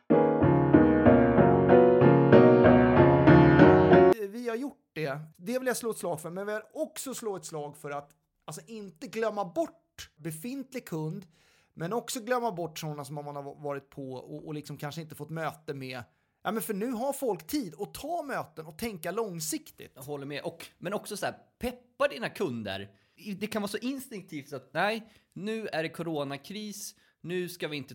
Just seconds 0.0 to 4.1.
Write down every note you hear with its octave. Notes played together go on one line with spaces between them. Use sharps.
D#3 A#3 C#4 G#4 B4
D#2 C#3 F3
D#2 D#3 G#3 B3 D#4
C#2 B2 A#3 C#4 F4
F#2 C#3 F#3 A#3 F4
F#3 B3 F4 B4
C#3 F3 A#3
B2 F#3 A#3 D#4
C#2 B2 F#3
F2 C#3 F3
D#2 C#3 F3
F#2 D#3 F#3
F#3 C#4 F4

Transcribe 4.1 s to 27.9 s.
vi har gjort det. Det vill jag slå ett slag för, men vi har också slå ett slag för att alltså inte glömma bort befintlig kund, men också glömma bort sådana som man har varit på och, och liksom kanske inte fått möte med Ja, men för nu har folk tid att ta möten och tänka långsiktigt. Jag håller med. Och, men också så här, peppa dina kunder. Det kan vara så instinktivt att nej, nu är det coronakris, nu ska vi inte